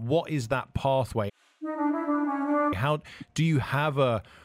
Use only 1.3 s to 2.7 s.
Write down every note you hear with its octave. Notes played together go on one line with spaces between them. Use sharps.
D#4
D4
E4
D4
C#4
D4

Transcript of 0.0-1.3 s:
What is that pathway?